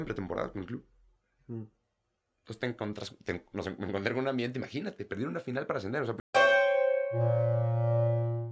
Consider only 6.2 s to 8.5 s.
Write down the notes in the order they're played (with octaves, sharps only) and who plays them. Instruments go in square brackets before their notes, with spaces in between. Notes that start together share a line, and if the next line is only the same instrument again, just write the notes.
[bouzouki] C5 C#5 G5
[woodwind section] A#2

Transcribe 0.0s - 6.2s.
en pretemporada con el club. Mm. Entonces te encontras, te- nos me encontré con un ambiente, imagínate, perdieron una final para ascender. O sea,